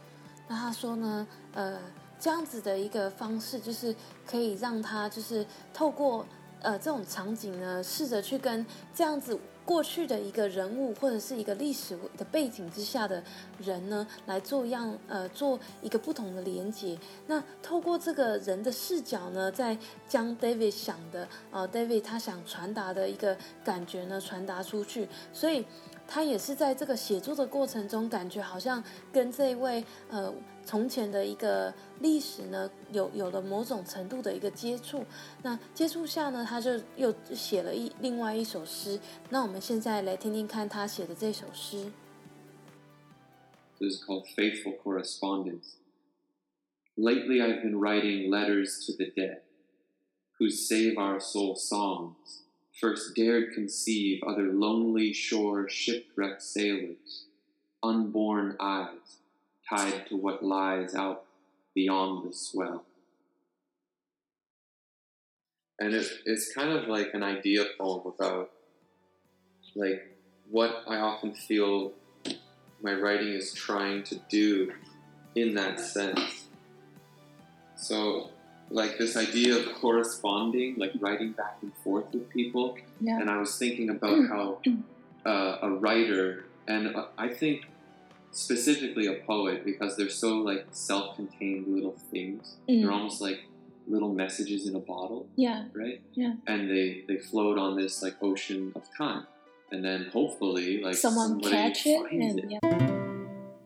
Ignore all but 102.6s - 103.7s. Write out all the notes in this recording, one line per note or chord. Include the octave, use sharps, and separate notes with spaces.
E4
F3
C3
G3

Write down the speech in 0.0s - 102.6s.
那他说呢，呃，这样子的一个方式，就是可以让他就是透过呃这种场景呢，试着去跟这样子。过去的一个人物或者是一个历史的背景之下的人呢，来做样呃做一个不同的连接。那透过这个人的视角呢，在将 David 想的啊 David 他想传达的一个感觉呢传达出去。所以他也是在这个写作的过程中，感觉好像跟这位呃。从前的一个历史呢，有有了某种程度的一个接触，那接触下呢，他就又写了一另外一首诗。那我们现在来听听看他写的这首诗。This is called Faithful Correspondence. Lately, I've been writing letters to the dead, who save our soul songs, first dared conceive other lonely shore shipwrecked sailors, unborn eyes tied to what lies out beyond the swell. And it, it's kind of like an idea poem about like what I often feel my writing is trying to do in that sense. So like this idea of corresponding, like writing back and forth with people. Yeah. And I was thinking about how uh, a writer, and uh, I think specifically a poet because they're so like self-contained little things. Mm. They're almost like little messages in a bottle. Yeah. Right? Yeah. And they they float on this like ocean of time. And then hopefully like someone catch it and it, yeah.